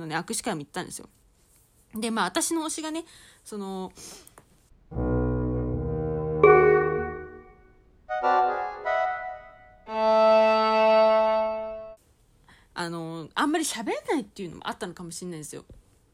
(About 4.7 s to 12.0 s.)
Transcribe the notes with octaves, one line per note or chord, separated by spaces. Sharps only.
B1
D#2
F#4 G#4
D#5 F#5
C4 F#4 B4 D5 A5 F6
G#4
D#5 E5 F#5 B5
A3 E5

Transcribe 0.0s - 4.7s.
のね、握手会も行ったんですよ。で、まあ私の推しがね、その、